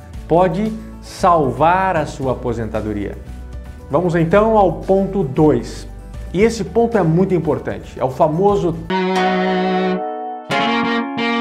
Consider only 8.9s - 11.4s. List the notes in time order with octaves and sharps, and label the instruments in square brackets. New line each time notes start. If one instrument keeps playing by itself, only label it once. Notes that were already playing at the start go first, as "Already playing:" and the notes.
Already playing: [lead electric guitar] F#3 [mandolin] E4
[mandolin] B3 D#4 F#4 A4
[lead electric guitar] G#3 [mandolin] C#4 F4 A#4
[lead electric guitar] A3
A#3
A#3
A#3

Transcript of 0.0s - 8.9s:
pode salvar a sua aposentadoria. Vamos então ao ponto 2. E esse ponto é muito importante, é o famoso